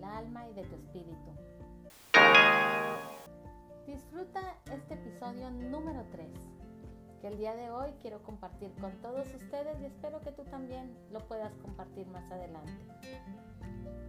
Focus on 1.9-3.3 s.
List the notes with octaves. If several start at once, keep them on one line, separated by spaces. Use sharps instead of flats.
D#2 C#3 G#3 D#4 A#4 A#5
G#4 G#5